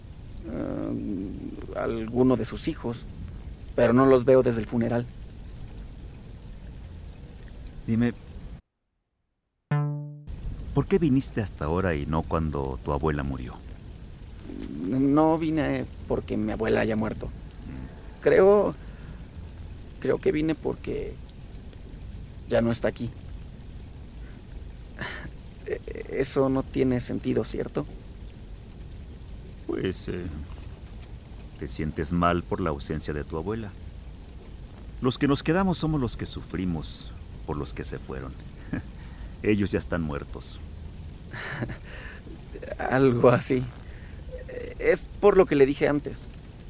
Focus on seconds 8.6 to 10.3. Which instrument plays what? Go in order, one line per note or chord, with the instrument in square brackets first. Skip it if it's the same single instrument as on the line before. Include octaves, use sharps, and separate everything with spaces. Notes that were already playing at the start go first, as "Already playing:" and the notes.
[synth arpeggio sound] D3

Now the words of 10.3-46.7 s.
¿por qué viniste hasta ahora y no cuando tu abuela murió? No vine porque mi abuela haya muerto. Creo. Creo que vine porque. ya no está aquí. Eso no tiene sentido, ¿cierto? Pues. Eh, te sientes mal por la ausencia de tu abuela. Los que nos quedamos somos los que sufrimos por los que se fueron. Ellos ya están muertos. Algo así. Es por lo que le dije antes.